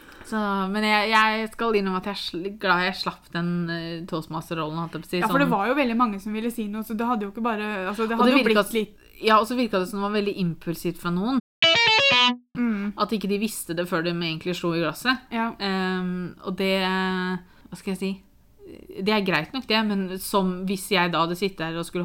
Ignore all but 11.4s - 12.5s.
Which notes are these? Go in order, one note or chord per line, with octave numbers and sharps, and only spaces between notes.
E4
A#4
A4
C#5
B3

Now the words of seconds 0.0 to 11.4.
så, men jeg, jeg skal innom at jeg er glad jeg slapp den uh, toastmaster-rollen. Ja, for det sånn- var jo veldig mange som ville si noe, så det hadde jo ikke bare altså, Det hadde det jo blitt litt Ja, og så virka det som det var veldig impulsivt fra noen.